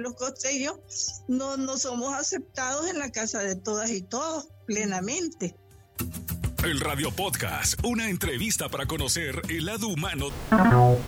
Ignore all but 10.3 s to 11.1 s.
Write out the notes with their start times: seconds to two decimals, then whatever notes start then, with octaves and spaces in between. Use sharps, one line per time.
10.52 A3
10.58 F#3
10.65 A#3
10.71 B2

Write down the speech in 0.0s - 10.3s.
los costeños no, no somos aceptados en la casa de todas y todos plenamente. El Radio Podcast, una entrevista para conocer el lado humano